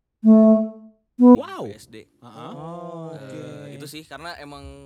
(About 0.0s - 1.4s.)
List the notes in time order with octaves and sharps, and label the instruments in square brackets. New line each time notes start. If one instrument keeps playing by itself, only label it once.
[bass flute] A3
B3